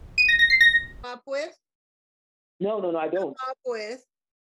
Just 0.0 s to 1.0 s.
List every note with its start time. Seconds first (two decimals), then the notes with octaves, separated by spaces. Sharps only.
0.18 D#7
0.28 A#6
0.39 A#6
0.50 C7
0.61 A#6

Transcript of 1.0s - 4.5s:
up with? No, no, no, I don't. Come up with